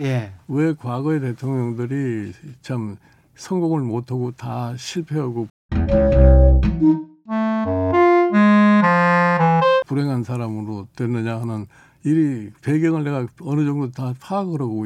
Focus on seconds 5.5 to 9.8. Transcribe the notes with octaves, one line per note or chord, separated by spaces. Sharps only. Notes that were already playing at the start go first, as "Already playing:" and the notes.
E2 F#3
C#2 E3 C#5
C2
E3 F#3
D#4
A3
F#2
F4
G#3
F3
E3
C5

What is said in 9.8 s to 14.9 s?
불행한 사람으로 됐느냐 하는 이 배경을 내가 어느 정도 다 파악을 하고